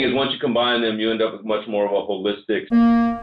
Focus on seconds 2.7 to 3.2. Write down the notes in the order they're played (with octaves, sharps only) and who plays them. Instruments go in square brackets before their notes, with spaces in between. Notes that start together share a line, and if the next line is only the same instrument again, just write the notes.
[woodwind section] A#3